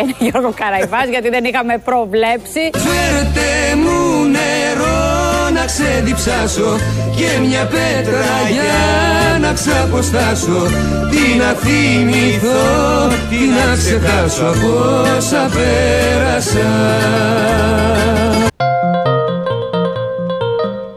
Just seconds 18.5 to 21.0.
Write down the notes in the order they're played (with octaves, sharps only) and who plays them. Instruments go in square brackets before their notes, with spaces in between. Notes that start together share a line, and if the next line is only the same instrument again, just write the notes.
[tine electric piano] C3 C5 F5
F3
C5
C3 A#4 D#5
F3 C5
C5
A#2 A#4
C5
F3 A#4 D#5
C5
A#2 C5
F3
C5
A#2 A#4
D#5
G3 C5